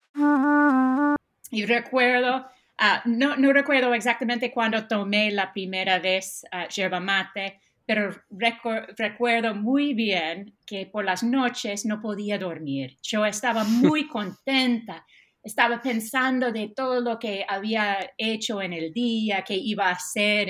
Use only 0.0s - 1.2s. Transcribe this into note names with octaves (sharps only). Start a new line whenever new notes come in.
D4
C4
D4
C4
D4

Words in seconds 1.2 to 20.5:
Y recuerdo, no, no, recuerdo exactamente cuando tomé la primera vez yerba mate, pero recuerdo muy bien que por las noches no podía dormir. Yo estaba muy contenta estaba pensando de todo lo que había hecho en el día, que iba a hacer